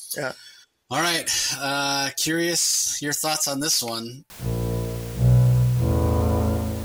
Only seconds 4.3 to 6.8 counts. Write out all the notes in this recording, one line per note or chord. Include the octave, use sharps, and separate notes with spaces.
A#1
B1 B2
A1 E2